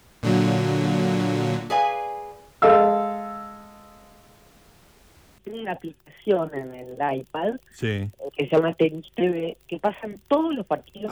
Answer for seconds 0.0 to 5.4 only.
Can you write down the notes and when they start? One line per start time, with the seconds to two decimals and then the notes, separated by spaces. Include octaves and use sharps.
0.23 A#2 D3 F#3
1.70 G#4 B4 D5 F5 G#5
2.62 G#3 A4 F5 E6